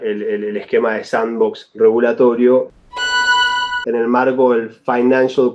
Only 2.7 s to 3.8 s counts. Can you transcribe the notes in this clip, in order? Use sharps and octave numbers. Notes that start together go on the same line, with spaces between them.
B5 F#6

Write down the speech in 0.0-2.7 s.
el, esquema de sandbox regulatorio,